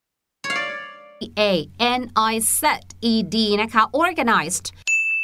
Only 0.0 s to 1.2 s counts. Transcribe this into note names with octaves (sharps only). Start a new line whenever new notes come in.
C#5
F5
D5